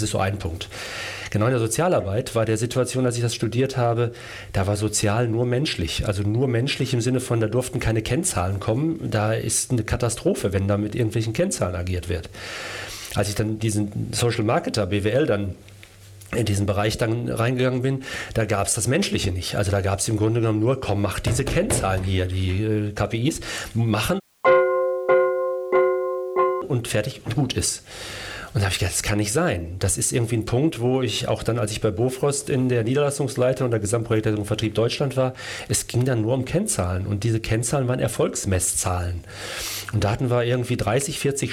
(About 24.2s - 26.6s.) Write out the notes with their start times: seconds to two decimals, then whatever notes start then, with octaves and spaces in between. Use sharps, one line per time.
24.45 F#4 C5 F#5 C6
25.09 F#4 C5 F#5 C6
25.72 F#4 C5 F#5 C6
26.36 F#4 C5 F#5 C6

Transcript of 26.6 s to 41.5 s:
und fertig und gut ist. Und da habe ich gedacht, das kann nicht sein. Das ist irgendwie ein Punkt, wo ich auch dann, als ich bei Bofrost in der Niederlassungsleitung und der Gesamtprojektleitung Vertrieb Deutschland war, es ging dann nur um Kennzahlen. Und diese Kennzahlen waren Erfolgsmesszahlen. Und da hatten wir irgendwie 30, 40